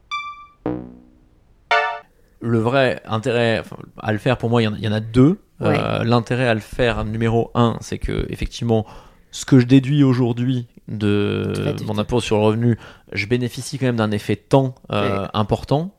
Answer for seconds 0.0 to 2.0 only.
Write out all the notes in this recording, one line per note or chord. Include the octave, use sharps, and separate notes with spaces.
D6
B1
A4 D5 F5 F#5 A5 A#5